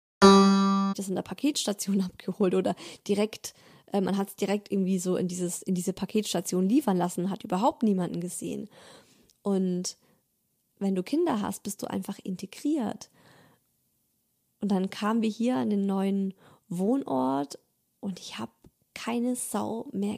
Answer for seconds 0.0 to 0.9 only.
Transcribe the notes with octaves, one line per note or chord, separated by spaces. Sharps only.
G3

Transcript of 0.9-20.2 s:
das in der Paketstation abgeholt oder direkt, äh, man hat es direkt irgendwie so in dieses in diese Paketstation liefern lassen, hat überhaupt niemanden gesehen. Und wenn du Kinder hast, bist du einfach integriert. Und dann kamen wir hier an den neuen Wohnort und ich habe keine Sau mehr